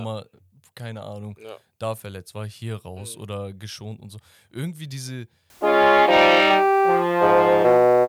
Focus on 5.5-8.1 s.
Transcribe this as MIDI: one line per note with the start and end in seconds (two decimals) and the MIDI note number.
5.63 6.03 56
5.63 6.05 61
5.63 6.05 65
6.08 6.38 53
6.08 6.55 55
6.08 6.55 63
6.51 7.00 67
6.87 7.81 53
7.22 7.63 44
7.64 8.06 47